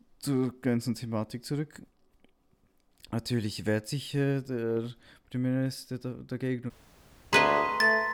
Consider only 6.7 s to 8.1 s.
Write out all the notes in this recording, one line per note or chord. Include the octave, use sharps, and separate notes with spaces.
D2 G#4 B4 D#5 A#5 C6 B6
A3 A6